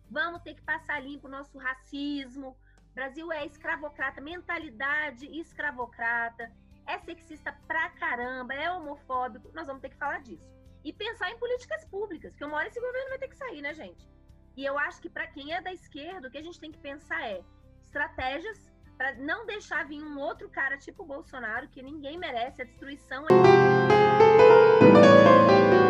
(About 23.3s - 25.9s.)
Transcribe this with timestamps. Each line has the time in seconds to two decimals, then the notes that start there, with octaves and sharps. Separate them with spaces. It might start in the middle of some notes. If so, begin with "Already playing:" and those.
Already playing: C3 F3 G#3 F#4 C5
23.44 G4
23.90 G#4
24.20 A4
24.39 B4
24.50 A#4
24.81 A2 E3 G3 B3 D#4 B4
24.95 D5
25.03 C#5
25.26 C5
25.49 G4
25.72 F#4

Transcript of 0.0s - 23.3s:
Vamos ter que passar limpo o nosso racismo, Brasil é escravocrata, mentalidade escravocrata, é sexista pra caramba, é homofóbico. Nós vamos ter que falar disso. E pensar em políticas públicas, porque uma hora esse governo vai ter que sair, né, gente? E eu acho que para quem é da esquerda, o que a gente tem que pensar é estratégias para não deixar vir um outro cara tipo Bolsonaro, que ninguém merece, a destruição